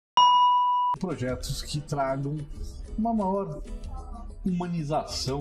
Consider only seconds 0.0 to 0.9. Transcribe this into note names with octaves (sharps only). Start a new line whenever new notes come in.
B5